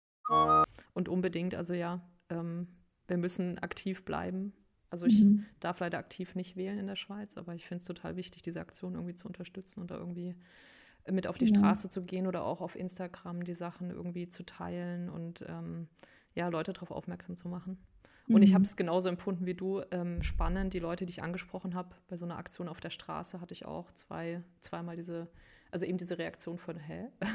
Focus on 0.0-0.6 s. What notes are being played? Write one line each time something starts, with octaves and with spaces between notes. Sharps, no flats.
D#6
D#2 D#3 A#3 C#6
D#6